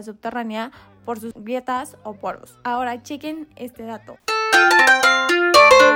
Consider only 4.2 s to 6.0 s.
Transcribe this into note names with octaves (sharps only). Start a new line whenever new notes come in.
A4
F4 G5
A5
C4
G5
C4 F5
F4
A3 D5
C5
D4